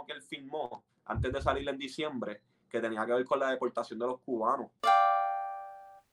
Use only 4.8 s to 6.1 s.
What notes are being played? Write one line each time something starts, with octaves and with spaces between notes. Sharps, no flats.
D5 F5 G5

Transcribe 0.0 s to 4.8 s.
que él firmó antes de salir en diciembre, que tenía que ver con la deportación de los cubanos,